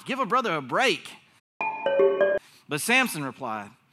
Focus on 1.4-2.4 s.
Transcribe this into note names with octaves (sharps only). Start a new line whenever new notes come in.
A5
C#5
G4
D5